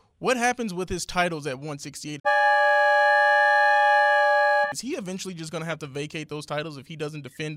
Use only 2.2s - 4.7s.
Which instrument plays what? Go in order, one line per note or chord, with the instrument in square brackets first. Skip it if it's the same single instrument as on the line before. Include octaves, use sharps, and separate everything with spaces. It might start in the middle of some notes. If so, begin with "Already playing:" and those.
[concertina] D5 G#5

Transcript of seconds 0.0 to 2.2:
what happens with his titles at 168?